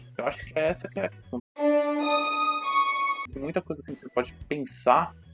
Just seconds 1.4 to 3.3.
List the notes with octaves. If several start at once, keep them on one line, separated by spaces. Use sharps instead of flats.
D4
D#6
C#6